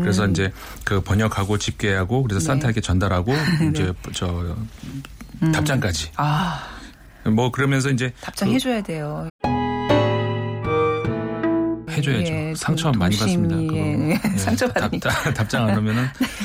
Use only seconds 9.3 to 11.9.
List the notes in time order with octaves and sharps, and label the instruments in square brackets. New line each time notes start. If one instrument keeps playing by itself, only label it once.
[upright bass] E1 [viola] G#4 B5 [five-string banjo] G#5
[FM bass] A2 [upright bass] D#3 A#3 [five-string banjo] C4 D4 F#4
[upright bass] F2 [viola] D#3 D6
[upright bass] A#1 [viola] E3 A3
[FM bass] E4